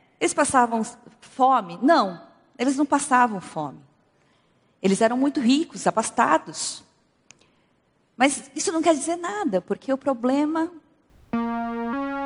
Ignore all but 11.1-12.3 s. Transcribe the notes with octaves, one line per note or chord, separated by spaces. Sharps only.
A#3
C#4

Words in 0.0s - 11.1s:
Eles passavam fome? Não, eles não passavam fome. Eles eram muito ricos, abastados. Mas isso não quer dizer nada, porque o problema